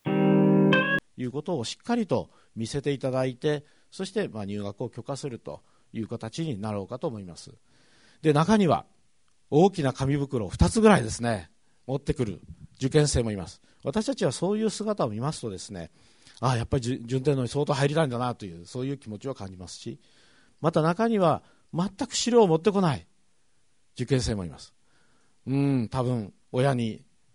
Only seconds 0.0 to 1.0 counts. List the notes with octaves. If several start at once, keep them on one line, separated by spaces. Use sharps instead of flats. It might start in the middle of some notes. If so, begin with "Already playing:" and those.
D#3 G3 C4
C5
C#5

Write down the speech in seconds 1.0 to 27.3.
いうことをしっかりと見せていただいてそしてまあ入学を許可するという形になろうかと思います。で中には 大きな紙袋を2つぐらいですね 持ってくる受験生もいます。私たちはそういう姿を見ますとですねああやっぱり順天堂に相当入りたいんだなというそういう気持ちを感じますしまた中には全く資料を持ってこない。受験生もいます。うん多分親に